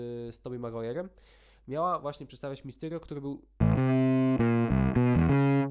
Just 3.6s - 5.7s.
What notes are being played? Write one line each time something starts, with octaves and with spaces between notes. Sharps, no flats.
A1
C3
A#2
C2
B2
E2
C#3